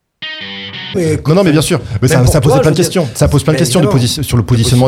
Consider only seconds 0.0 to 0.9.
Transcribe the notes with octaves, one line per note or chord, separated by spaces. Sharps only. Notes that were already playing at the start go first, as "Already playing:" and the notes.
D#4
G2
C2 F#3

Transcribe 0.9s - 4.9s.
non, Non, mais- non, mais bien sûr. Mais ça, pose toi, plein de questions. Ça pose plein de questions de sur le positionnement